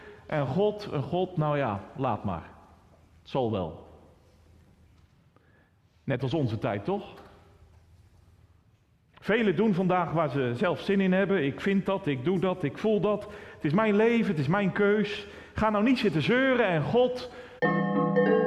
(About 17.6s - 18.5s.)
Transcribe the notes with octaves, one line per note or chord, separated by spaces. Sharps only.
E3 G3 D4 B4
E3 G3 D4
B4
F3 A3 D4 A4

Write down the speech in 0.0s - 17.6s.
En God, een God, nou ja, laat maar. Het zal wel. Net als onze tijd, toch? Velen doen vandaag waar ze zelf zin in hebben. Ik vind dat, ik doe dat, ik voel dat. Het is mijn leven, het is mijn keus. Ga nou niet zitten zeuren en God,